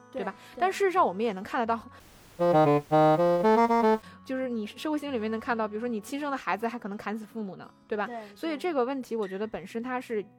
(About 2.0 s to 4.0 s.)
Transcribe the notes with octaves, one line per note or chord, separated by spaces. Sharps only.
F3
D#3
D3
D#3
F3
A3
A#3
A#3
A3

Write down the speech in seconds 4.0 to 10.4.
就是你社会心理里面能看到，比如说你亲生的孩子还可能砍死父母呢，对吧？所以这个问题，我觉得本身它是。